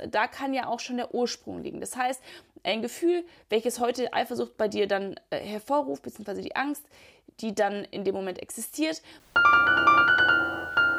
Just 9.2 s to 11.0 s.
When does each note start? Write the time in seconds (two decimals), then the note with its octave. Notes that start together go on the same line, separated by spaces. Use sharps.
9.36 F6
9.45 D6
9.53 F6
9.67 F#6
9.77 F6
9.87 D6
9.97 F6
10.08 F#6
10.18 F#6
10.28 F6
10.77 F6